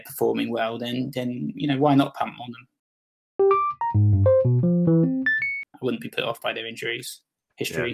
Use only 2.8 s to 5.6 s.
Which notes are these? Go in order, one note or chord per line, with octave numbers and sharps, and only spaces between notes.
G4
D6
A#5
G#2
G2
C5
B2
F3
E3
C4
A6
C#7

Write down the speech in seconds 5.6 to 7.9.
I wouldn't be put off by their injuries history.